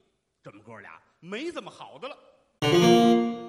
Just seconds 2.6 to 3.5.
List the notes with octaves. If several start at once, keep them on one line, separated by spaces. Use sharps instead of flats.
D3
F3
A#3